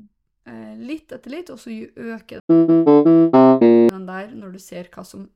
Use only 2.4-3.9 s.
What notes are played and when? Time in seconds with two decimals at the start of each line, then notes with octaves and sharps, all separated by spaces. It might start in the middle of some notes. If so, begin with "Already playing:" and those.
2.49 E3
2.68 E3
2.86 D3
3.05 E3
3.33 C3
3.61 A#2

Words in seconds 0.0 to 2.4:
eh, litt etter litt, og så øke